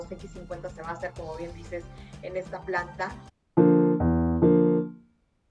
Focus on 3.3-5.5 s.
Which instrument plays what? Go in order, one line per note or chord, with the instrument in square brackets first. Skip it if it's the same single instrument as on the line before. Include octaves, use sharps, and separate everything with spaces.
[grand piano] D3 F3 A#3
E2
D3 F3 A#3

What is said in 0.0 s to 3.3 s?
X50 se va a hacer, como bien dices, en esta planta